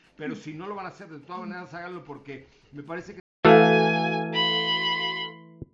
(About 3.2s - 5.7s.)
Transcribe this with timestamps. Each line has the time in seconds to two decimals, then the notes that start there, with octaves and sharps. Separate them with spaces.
3.45 E3 A3 F#4 A4 F5 G#5
4.34 B5 C6